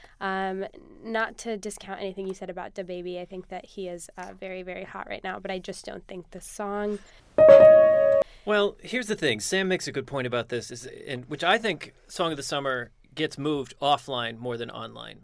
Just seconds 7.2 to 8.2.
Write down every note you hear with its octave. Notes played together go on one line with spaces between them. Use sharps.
D#5
C#5
D#5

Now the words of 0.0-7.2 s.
Um, not to discount anything you said about DaBaby. I think that he is uh, very, very hot right now, but I just don't think the song.